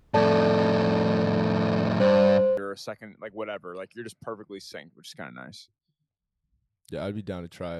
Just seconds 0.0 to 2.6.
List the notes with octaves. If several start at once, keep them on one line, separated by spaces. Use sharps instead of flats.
F2 A2 A4 D5 A5
G2 C5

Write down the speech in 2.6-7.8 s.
or a second like whatever. Like you're just perfectly synced, which is kind of nice. yeah, I'd be down to try